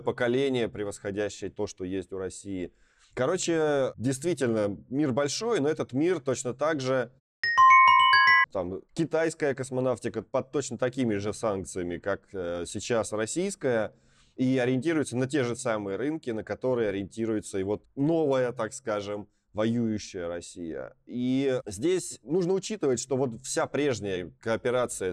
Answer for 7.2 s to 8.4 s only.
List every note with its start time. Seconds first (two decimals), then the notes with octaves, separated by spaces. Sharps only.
7.44 A#6
7.58 C6
7.70 C#7
7.88 B5
8.00 F#7
8.13 G#6
8.27 B6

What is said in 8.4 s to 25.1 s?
там, китайская космонавтика под точно такими же санкциями, как э, сейчас российская, и ориентируется на те же самые рынки, на которые ориентируется и вот новая, так скажем, воюющая Россия. И здесь нужно учитывать, что вот вся прежняя кооперация